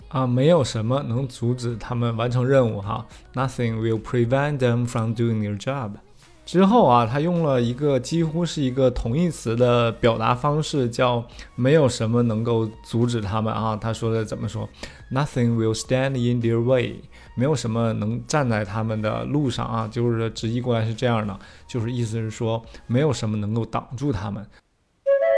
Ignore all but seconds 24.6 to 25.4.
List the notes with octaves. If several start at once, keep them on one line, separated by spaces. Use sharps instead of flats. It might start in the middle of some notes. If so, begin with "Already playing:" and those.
C#5
E5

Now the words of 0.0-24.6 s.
啊，没有什么能阻止他们完成任务哈。Nothing will prevent them from doing their job。之后啊，他用了一个几乎是一个同义词的表达方式，叫没有什么能够阻止他们啊。他说的怎么说？Nothing will stand in their way，没有什么能站在他们的路上啊。就是直译过来是这样的，就是意思是说没有什么能够挡住他们。